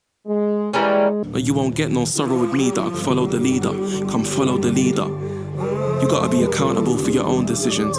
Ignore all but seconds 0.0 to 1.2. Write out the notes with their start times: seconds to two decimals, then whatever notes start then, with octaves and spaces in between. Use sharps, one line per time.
0.26 G#3
0.73 E3 G3 G#3 A#3 C#4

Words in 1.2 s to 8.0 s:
Or you won't get no sorrow with me, dog. Follow the leader. Come follow the leader. You gotta be accountable for your own decisions.